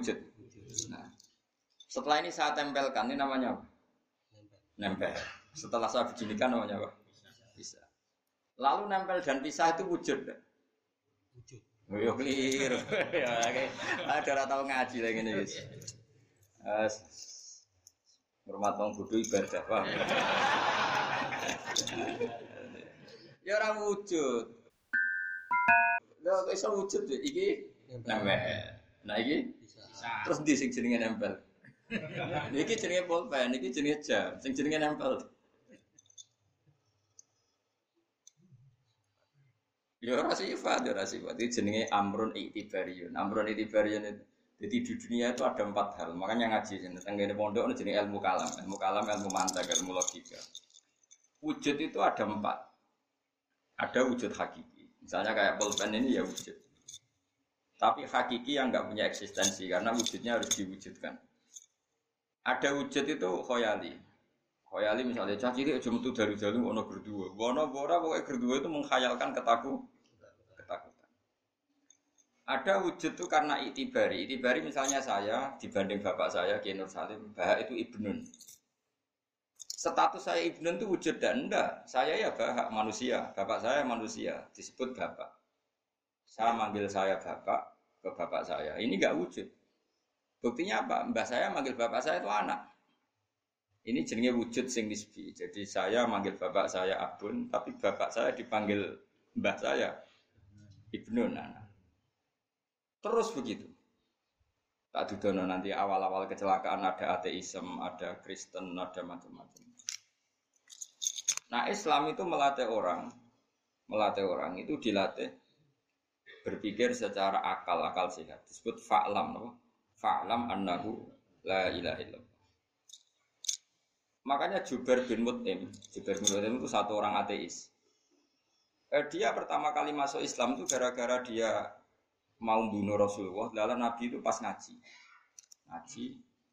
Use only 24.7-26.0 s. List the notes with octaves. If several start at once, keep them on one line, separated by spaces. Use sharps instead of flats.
F#6 G6 A6
B5 F6 C7
F5 A#5 F#6 G#6 D#7 E7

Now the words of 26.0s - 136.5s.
Lha kok iso wujud ya iki nempel. Nah iki terus di sing jenenge nempel. Niki jenenge pulpen, niki jenenge jam, sing jenenge nempel. Ya ora sifat, ya ora sifat. Ini jenenge amrun itibariun. Amrun itibariun itu jadi di dunia itu ada empat hal. Makanya ngaji sini. Tenggine pondok ini jenis ilmu kalam, ilmu kalam, ilmu mantek, ilmu logika. Wujud itu ada empat. Ada wujud hakiki. Misalnya kayak pulpen ini ya wujud. Tapi hakiki yang nggak punya eksistensi karena wujudnya harus diwujudkan. Ada wujud itu khoyali. Khoyali misalnya cah cilik aja metu dari jalur ono berdua. Wono bora pokoknya berdua itu menghayalkan ketaku ketakutan. Ada wujud itu karena itibari. Itibari misalnya saya dibanding bapak saya Ki Nur Salim, bahak itu ibnun. Status saya ibnun itu wujud dan enggak. Saya ya bahak manusia, bapak saya manusia, disebut bapak. Saya manggil saya bapak ke bapak saya. Ini nggak wujud. Buktinya apa? Mbah saya manggil bapak saya itu anak. Ini jenenge wujud sing nisbi. Jadi saya manggil bapak saya Abun, tapi bapak saya dipanggil mbah saya Ibnu Nana. Terus begitu. Tak dudono nanti awal-awal kecelakaan ada ateisme, ada Kristen, ada macam-macam. Nah Islam itu melatih orang, melatih orang itu dilatih berpikir secara akal, akal sehat. Disebut fa'lam, apa? Fa'lam annahu la ilaha illallah. Makanya Jubair bin Mut'im, Jubair bin Mut'im itu satu orang ateis. Eh, dia pertama kali masuk Islam itu gara-gara dia mau bunuh Rasulullah, lalu Nabi itu pas ngaji. Ngaji,